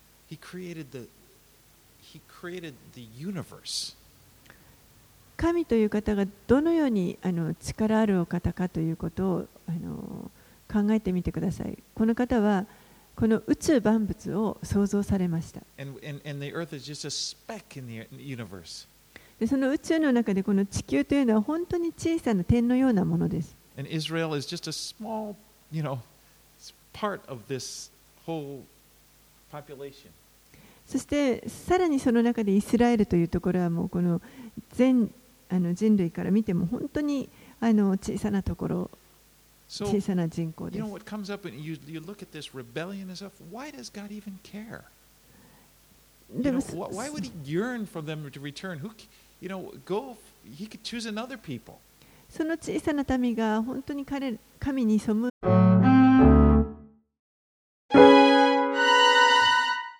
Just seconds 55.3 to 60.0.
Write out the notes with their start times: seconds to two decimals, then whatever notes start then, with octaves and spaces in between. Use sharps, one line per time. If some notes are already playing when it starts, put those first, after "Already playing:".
55.43 A2 F#3
55.82 C4
56.19 D2
57.94 C#4 G#4 B4 G#5 B5
58.76 A#5 B5 F#6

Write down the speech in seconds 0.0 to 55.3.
He created the, 神という方がどのようにあの力あるお方かということをあの考えてみてください。この方はこの宇宙万物を創造されました。でその宇宙の中でこの地球というのは本当に小さな点のようなものです。そしてさらにその中でイスラエルというところはもうこの全あの人類から見ても本当にあの小さなところ小さな人口です。その小さな民が本当に彼神に背